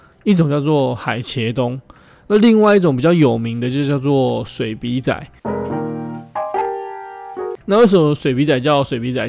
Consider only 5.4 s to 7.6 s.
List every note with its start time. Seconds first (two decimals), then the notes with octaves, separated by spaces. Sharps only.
5.45 F1 G#3 A#4 B4
5.70 A#2 D#3 A#4 G5
6.35 D#5 G5 G#5 C6 D6
6.54 G4 A#4 G#5 A5
7.37 F#4 G#4 A#4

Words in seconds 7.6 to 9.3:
那为什么水笔仔叫水笔仔？